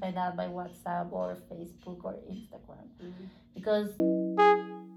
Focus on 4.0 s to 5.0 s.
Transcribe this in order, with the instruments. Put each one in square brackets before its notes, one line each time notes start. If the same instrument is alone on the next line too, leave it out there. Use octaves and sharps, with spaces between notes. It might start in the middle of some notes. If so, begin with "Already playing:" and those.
Already playing: [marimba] F#3 C#4 E4 B4 D#5
[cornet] G#4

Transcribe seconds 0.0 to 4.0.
like that by WhatsApp or Facebook or Instagram. Mhm. Because